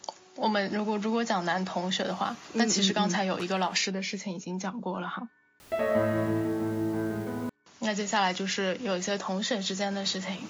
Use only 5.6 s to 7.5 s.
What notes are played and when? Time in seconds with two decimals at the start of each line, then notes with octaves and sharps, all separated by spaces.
5.72 E5
5.78 A3 C#5 D#5
5.95 A2
6.12 E3
6.28 A2
6.44 A3
6.60 A2
6.77 E3
6.93 A2
7.10 G#3
7.27 B3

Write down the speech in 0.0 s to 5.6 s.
我们如果如果讲男同学的话，那其实刚才有一个老师的事情已经讲过了哈，